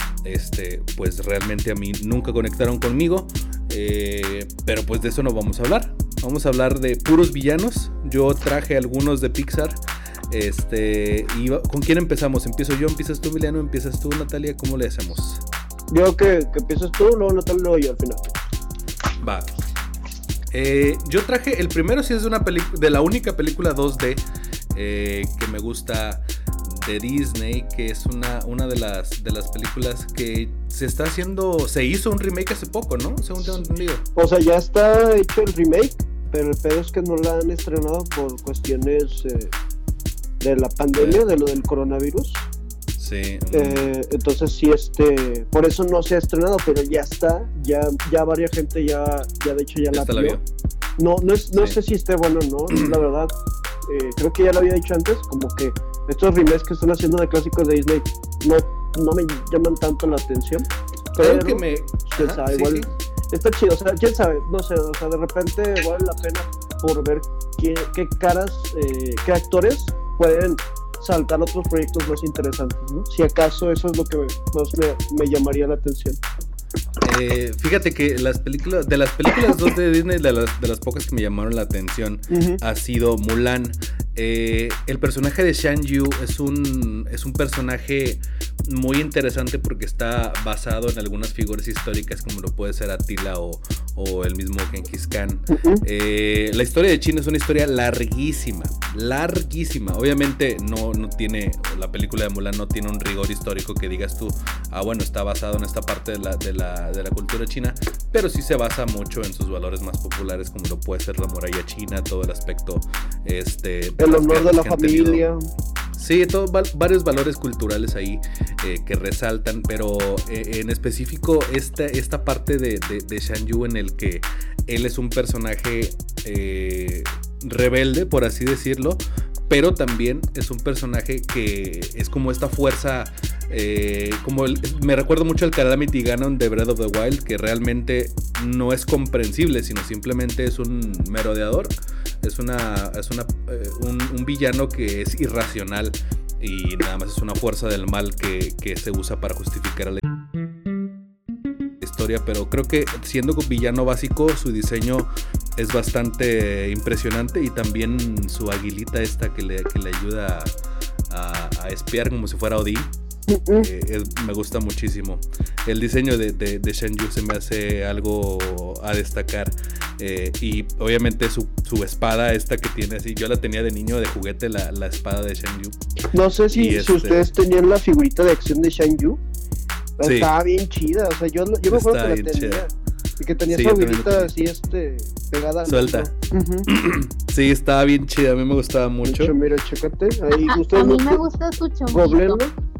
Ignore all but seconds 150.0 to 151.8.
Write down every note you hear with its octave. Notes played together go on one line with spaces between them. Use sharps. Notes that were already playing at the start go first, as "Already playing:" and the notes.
D3
E3
G3
A#3
C#4
C#4